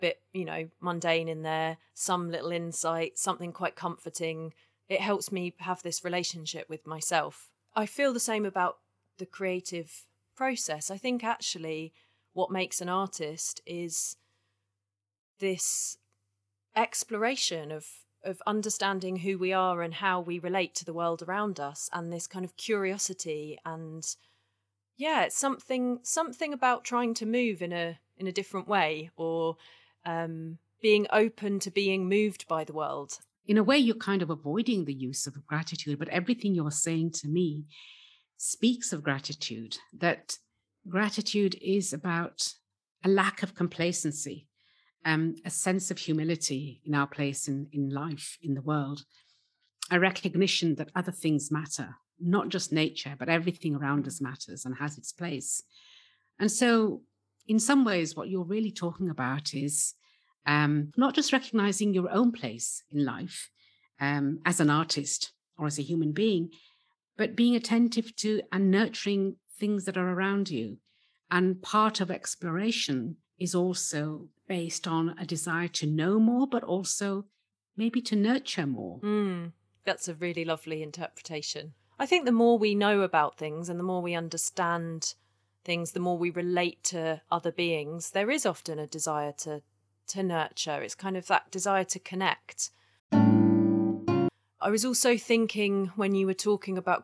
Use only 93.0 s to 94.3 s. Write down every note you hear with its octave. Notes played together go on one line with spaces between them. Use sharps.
A2 G3 C#4 D4
C#3 G3 C#4 F4